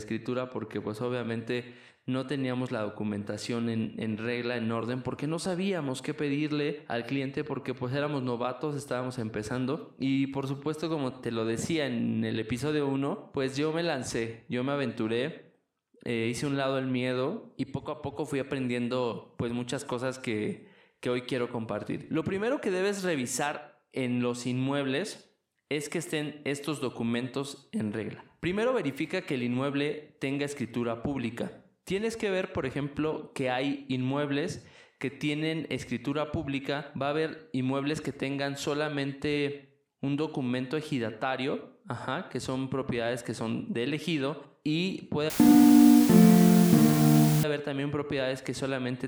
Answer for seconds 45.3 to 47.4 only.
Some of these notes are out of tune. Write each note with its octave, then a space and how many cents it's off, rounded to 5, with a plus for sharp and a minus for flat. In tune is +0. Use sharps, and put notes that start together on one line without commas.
B3 -40 D4 +5
F3 +15 A3 +0
D#3 -40 A#3 -25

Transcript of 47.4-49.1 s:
haber también propiedades que solamente